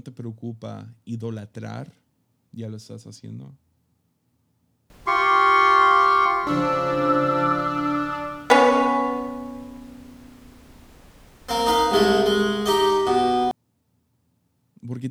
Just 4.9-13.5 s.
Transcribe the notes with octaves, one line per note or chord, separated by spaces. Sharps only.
F4 G4 C6 C#6
C#3 F3 D4 E6
B3 C#4
A#3 C4
D#4 B4 F5
C2 G#3 A3
G#3
D#4 G4 D#5
B2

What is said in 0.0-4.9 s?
te preocupa idolatrar, ya lo estás haciendo.